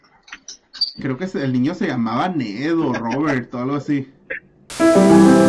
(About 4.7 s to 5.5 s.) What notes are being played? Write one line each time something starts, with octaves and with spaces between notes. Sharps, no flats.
E4
G3
E3
C4